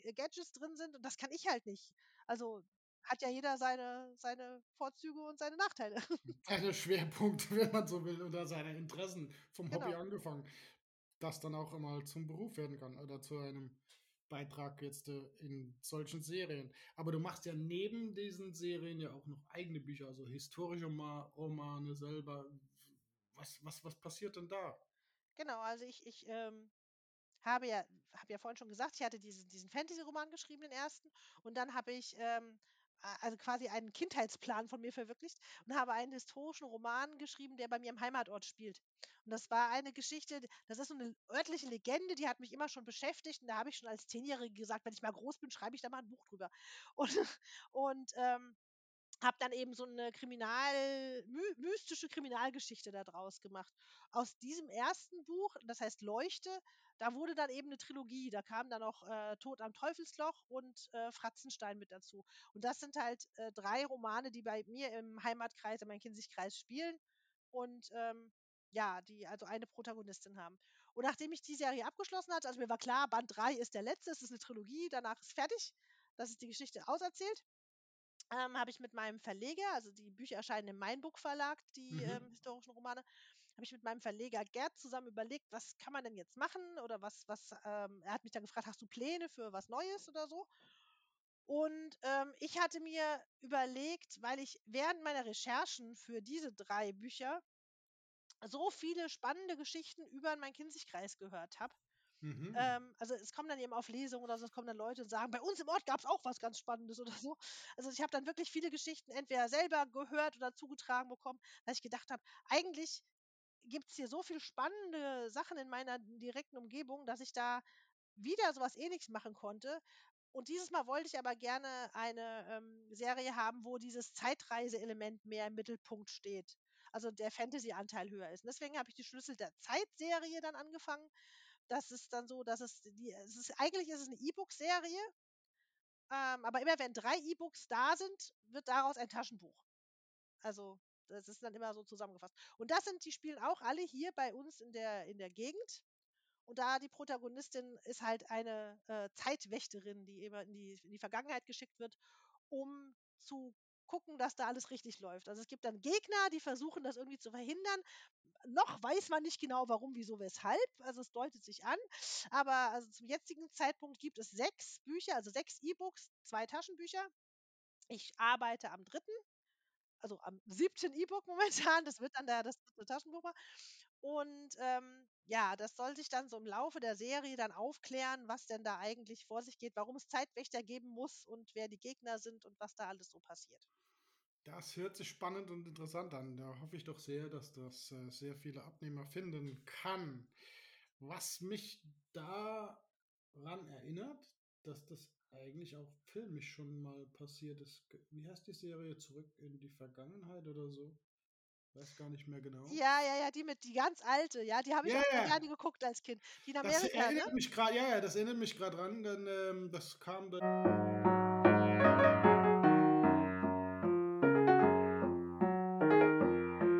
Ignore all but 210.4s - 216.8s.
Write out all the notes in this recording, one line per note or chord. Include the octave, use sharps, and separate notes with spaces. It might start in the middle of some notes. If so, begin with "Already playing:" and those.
Already playing: F#3 D#5
G#2
F#3
G#2
C#5
F#2 D#5
C#5
D#5
F#3 G#4
G#4
D#3 F#4
F#2
F#2
F3
C#3 A#4
G#4
F#4
F#2 G#4
F2
F#3
D#3 A#4
G#4
A#4
F2
F3